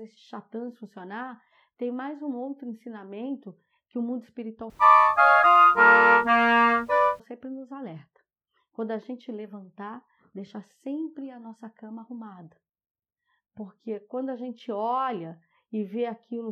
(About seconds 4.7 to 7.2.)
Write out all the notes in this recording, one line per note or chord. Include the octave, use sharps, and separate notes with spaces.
D#5 A5 B5 C#6 D6
C#5 D#5 F5 G#5
F4 F5 D#6
G3 A#3 F4 A4 A#4
A#3
B4 D5